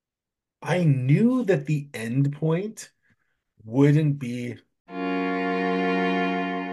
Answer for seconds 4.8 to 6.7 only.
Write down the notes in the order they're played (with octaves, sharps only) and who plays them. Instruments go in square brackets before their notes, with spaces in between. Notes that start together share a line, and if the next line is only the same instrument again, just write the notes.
[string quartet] F#3 C#4 F4 A#4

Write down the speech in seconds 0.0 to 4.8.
I knew that the end point wouldn't be